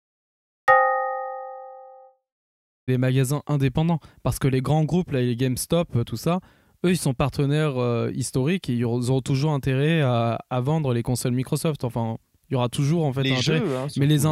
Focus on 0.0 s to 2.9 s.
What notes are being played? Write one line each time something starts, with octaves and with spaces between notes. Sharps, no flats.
C5 G5 G#5 D#6 A#6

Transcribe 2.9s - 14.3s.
les magasins indépendants. Parce que les grands groupes, là, les GameStop, euh, tout ça, eux, ils sont partenaires euh, historiques et ils auront toujours intérêt à, à vendre les consoles Microsoft. Enfin, il y aura toujours en fait Les un intérêt. jeux, hein, Mais les hein.